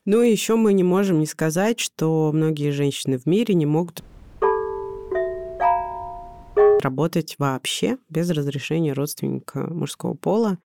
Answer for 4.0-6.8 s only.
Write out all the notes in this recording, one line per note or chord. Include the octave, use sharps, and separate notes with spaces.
G4 A4 D5 A5 B5
F#4 E5
D5 F5 G#5 A#5 B5
G#4 D#5 G5 C#6